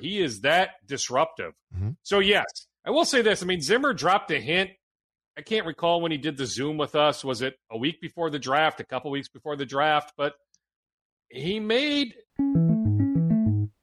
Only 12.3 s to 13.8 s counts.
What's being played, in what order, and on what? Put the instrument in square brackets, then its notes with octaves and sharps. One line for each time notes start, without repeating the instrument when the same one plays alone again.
[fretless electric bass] C#4
E3
A3
G#2
C#4
E3
A3
G#2